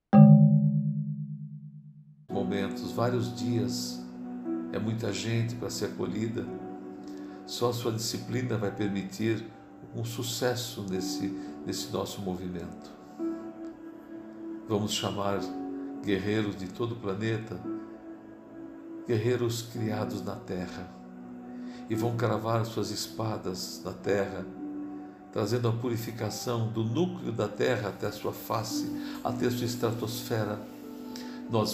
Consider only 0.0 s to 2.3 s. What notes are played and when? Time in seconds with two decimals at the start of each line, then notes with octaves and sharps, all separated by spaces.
0.13 D3 D#3 G#3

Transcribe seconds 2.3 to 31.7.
momentos, vários dias. É muita gente para ser acolhida. Só a sua disciplina vai permitir um sucesso nesse, nesse nosso movimento. Vamos chamar guerreiros de todo o planeta, guerreiros criados na terra, e vão cravar suas espadas na terra trazendo a purificação do núcleo da Terra até a sua face, até a sua estratosfera, nós